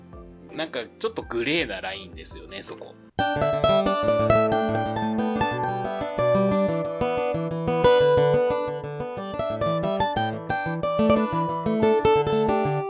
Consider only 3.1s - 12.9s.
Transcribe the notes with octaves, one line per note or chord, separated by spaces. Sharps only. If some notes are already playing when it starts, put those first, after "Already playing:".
D4 G5
D3
E5
D3
E5
G3
D4 D5
A2
D5
A2
E5
A3
D4 G5
A2
G5
A2
A5
A3
B3 G5
D4
A5
B2
G5
G3
B3 E5
D4
B2 D5
G3
D4
E3
E3
B3
D4
E3
E3
B3
D4 B4
D3
D3
B3
D4
D3
D3
B3
G3 D5
D4
E5
A2
E3 D5
G3 E5
D4 A5
A2 G5
E3
D4 G5
E3
E3 D5
A3
D5
D4 B4
E3
E3
A3
D4 A4
D3
A4
D3
A4
A3
D4 G4
D3